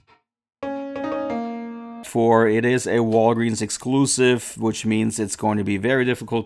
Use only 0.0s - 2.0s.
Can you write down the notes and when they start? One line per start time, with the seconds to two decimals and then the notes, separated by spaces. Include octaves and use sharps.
0.63 C#4
0.96 C#4
1.04 D#4
1.12 C#4
1.30 A#3